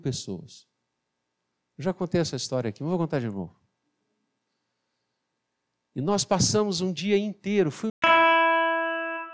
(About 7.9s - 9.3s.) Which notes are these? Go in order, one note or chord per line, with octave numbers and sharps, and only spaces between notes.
E4